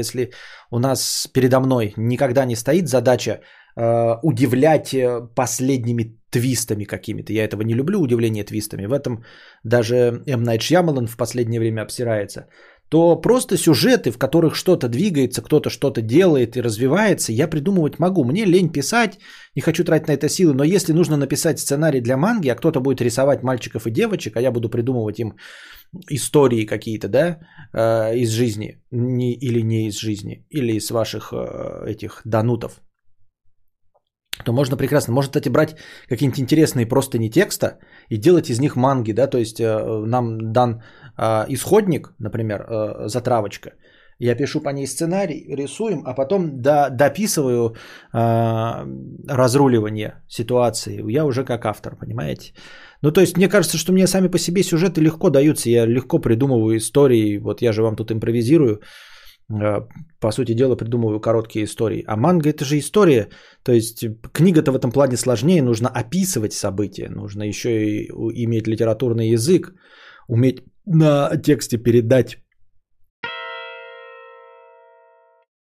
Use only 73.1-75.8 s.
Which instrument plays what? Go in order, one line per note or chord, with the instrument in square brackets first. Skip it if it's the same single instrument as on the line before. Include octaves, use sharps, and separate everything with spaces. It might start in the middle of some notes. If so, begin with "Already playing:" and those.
[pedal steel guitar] A#4 C5 E5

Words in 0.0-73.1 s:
Если у нас передо мной никогда не стоит задача э, удивлять э, последними твистами какими-то, я этого не люблю, удивление твистами. В этом даже М. Найт Шьямалан в последнее время обсирается то просто сюжеты, в которых что-то двигается, кто-то что-то делает и развивается, я придумывать могу. Мне лень писать, не хочу тратить на это силы, но если нужно написать сценарий для манги, а кто-то будет рисовать мальчиков и девочек, а я буду придумывать им истории какие-то, да, э, из жизни, не, или не из жизни, или из ваших э, этих донутов, то можно прекрасно, можно, кстати, брать какие-нибудь интересные просто не текста и делать из них манги, да, то есть э, нам дан э, исходник, например, э, затравочка, я пишу по ней сценарий, рисуем, а потом до, дописываю э, разруливание ситуации. Я уже как автор, понимаете? Ну, то есть, мне кажется, что мне сами по себе сюжеты легко даются. Я легко придумываю истории. Вот я же вам тут импровизирую. Э, по сути дела, придумываю короткие истории. А манга это же история. То есть книга-то в этом плане сложнее. Нужно описывать события. Нужно еще и иметь литературный язык. Уметь на тексте передать